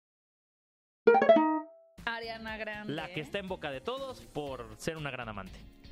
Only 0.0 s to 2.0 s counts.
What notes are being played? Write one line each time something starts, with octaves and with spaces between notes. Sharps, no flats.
A#4
G5
C#5
E5
D#4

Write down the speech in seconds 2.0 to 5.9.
Ariana Grande. La que está en boca de todos por ser una gran amante.